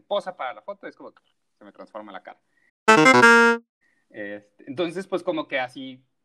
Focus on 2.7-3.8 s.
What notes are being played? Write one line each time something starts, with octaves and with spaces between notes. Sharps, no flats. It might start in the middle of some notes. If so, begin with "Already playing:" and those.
A3
D#3
C4
B2
A#3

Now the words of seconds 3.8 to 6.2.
Este, entonces, pues como que así